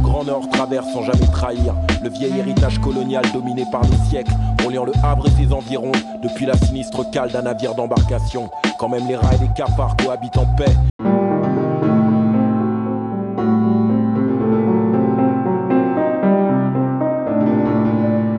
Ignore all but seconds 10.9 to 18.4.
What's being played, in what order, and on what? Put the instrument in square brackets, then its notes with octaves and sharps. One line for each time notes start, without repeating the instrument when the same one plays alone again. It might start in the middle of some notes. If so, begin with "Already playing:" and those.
[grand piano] A2
[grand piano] A#2 [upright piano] G3
[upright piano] D#3
[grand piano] C3
[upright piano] D#3
[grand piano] A2 [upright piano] D#3
[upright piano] D#3
C4
F#4
C4
G3
[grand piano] A2 [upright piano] F#4
[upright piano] G3
C4
[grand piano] C3 [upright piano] C4
[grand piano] A#2
[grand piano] A2 [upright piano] A3
[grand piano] A#2
[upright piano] F#3
[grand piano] C3 [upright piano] C4
[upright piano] C4
F#3
[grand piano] A#2 [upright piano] C4
[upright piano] D#4
G3
C3
C4
D#4
[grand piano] A2 [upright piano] D4
[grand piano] C3
A#2
[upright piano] D4
[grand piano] A2
[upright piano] D5
[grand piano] A#2
[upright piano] D5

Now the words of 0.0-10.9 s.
Grand Nord traverse sans jamais trahir. Le vieil héritage colonial dominé par les siècles, reliant le Havre et ses environs. Depuis la sinistre cale d'un navire d'embarcation. Quand même les rats et les cafards cohabitent en paix